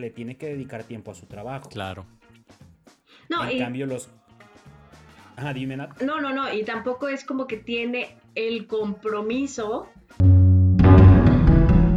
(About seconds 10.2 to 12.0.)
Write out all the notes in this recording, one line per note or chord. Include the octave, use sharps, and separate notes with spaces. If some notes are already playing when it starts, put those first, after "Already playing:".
Already playing: F#2
E2
F#2
F#2
E2
D#3
E3
F#3